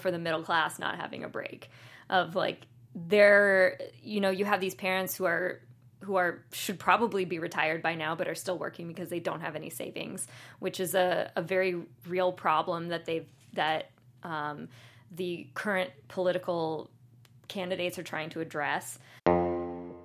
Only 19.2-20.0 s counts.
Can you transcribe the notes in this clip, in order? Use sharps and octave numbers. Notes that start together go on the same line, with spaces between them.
F2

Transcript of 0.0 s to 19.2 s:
for the middle class not having a break. of like they're you know you have these parents who are who are should probably be retired by now but are still working because they don't have any savings which is a, a very real problem that they've that um, the current political candidates are trying to address.